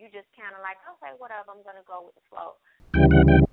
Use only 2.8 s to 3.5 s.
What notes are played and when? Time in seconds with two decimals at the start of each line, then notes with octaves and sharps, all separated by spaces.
2.94 D2 C#3 E3 G3 G5
3.11 F#5
3.28 G5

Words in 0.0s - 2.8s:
You just kind of like, okay, whatever. I'm gonna go with the flow.